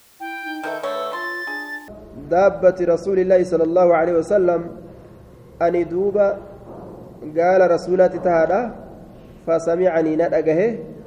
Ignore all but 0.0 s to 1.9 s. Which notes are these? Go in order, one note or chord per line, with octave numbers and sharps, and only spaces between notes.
E4 G5
D#4
D#3 A4 B4 E5 G6
D3 A3 C#5 E6
F4 C6 A6
D4 G#4